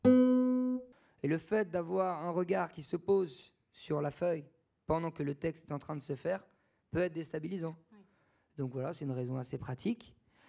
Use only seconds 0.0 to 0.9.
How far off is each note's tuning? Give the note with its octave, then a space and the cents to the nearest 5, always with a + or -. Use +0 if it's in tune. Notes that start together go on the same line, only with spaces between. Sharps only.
B3 +40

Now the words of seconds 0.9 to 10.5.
Et le fait d'avoir un regard qui se pose sur la feuille pendant que le texte est en train de se faire peut être déstabilisant. Donc voilà, c'est une raison assez pratique.